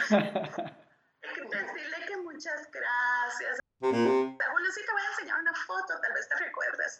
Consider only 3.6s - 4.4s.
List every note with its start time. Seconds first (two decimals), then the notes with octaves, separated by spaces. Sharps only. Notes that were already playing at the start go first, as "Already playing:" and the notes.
3.83 C3
3.91 A#2
4.05 C3